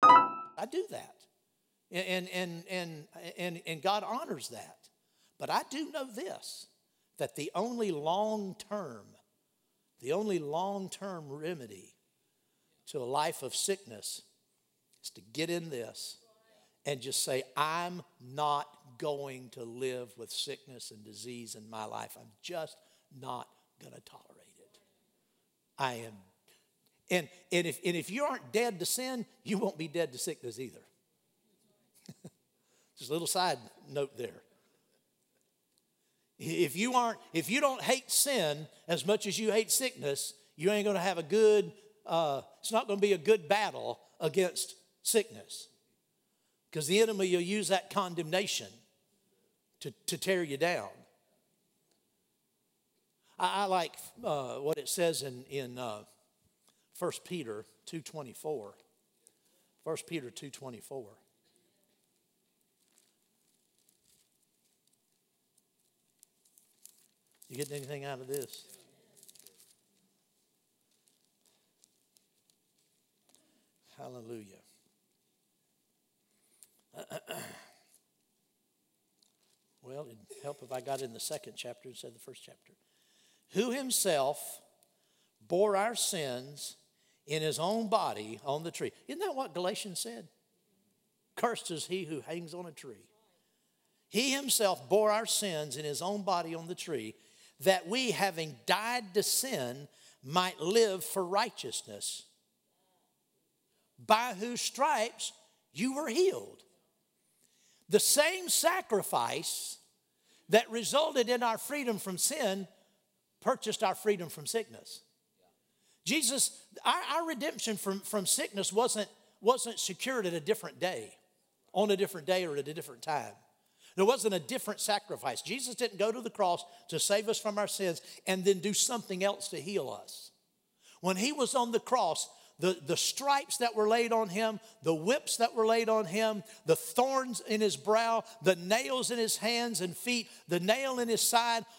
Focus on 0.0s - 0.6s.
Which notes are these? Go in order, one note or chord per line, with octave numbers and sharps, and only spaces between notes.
D#6
B5
E6